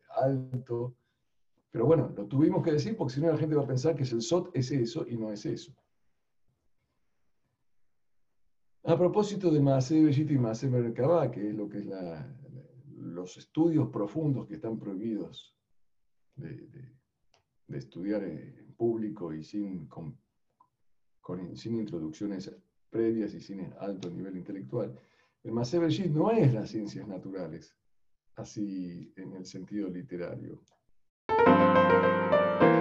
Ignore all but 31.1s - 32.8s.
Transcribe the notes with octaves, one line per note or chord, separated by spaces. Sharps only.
A4
A#4
G2 F3 C4 C5
C5
C5
A#4
C5
D5
E3 A#3 C5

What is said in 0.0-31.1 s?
alto. Pero bueno, lo tuvimos que decir porque si no la gente va a pensar que el SOT es eso y no es eso. A propósito de Maasé Bellita y Maasé Merkabah, que es lo que es los estudios profundos que están prohibidos de, estudiar en público y sin, sin introducciones previas y sin alto nivel intelectual. El Masebershit no es las ciencias naturales, así en el sentido literario.